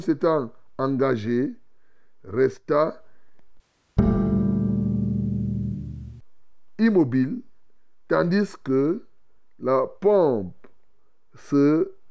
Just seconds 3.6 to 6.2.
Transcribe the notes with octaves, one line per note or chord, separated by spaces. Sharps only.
D2 A#2 G3 A3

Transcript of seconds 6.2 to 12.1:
immobile, tandis que la pompe se